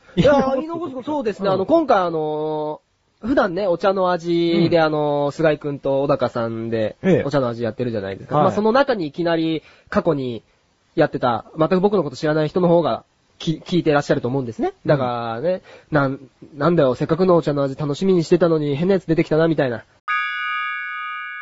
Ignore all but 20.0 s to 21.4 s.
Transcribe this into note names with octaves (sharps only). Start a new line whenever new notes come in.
D#6 F#6 G#6 C#7 D7 F7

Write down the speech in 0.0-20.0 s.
いや、言い残すこと、そうですね。うんあの、今回あのー普段ね、お茶の味で、うんあのー菅井くんと小高さんでええ、お茶の味やってるじゃないですか。はいまあ、その中にいきなり、過去にやってた、全く僕のこと知らない人の方が、き聞いてらっしゃると思うんですね。だからね、なん、なんだよ、せっかくのお茶の味楽しみにしてたのに変なやつ出てきたな、みたいな。